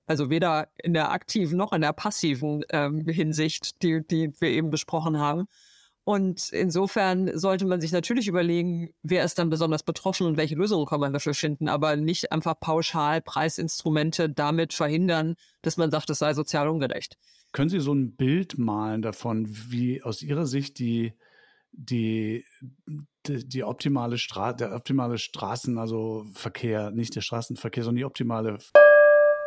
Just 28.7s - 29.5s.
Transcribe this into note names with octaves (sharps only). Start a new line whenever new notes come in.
D5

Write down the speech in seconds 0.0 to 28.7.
Also weder in der aktiven noch in der passiven ähm, Hinsicht, die, die wir eben besprochen haben. Und insofern sollte man sich natürlich überlegen, wer ist dann besonders betroffen und welche Lösungen kann man dafür finden, aber nicht einfach pauschal Preisinstrumente damit verhindern, dass man sagt, es sei sozial ungerecht. Können Sie so ein Bild malen davon, wie aus Ihrer Sicht die, die, die, die optimale Stra der optimale Straßen, also Verkehr, nicht der Straßenverkehr, sondern die optimale